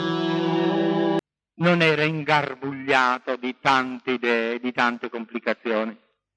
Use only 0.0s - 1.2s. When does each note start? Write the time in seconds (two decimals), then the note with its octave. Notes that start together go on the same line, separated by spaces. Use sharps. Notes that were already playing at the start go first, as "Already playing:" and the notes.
Already playing: E3 F#3
0.71 G3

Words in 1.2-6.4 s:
non era ingarbugliato di tante idee, di tante complicazioni.